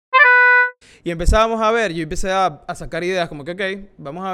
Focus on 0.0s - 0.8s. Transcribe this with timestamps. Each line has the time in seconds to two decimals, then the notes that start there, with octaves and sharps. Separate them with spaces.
0.14 C5
0.19 D5
0.24 B4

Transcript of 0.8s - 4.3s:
Y empezábamos a ver, yo empecé a, a, sacar ideas como que, ok, vamos a